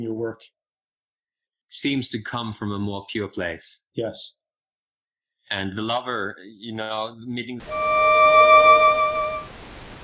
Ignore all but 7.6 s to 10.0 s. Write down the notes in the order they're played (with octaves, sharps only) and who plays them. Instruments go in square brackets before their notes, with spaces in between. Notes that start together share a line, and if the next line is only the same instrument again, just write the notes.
[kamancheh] D#5 D6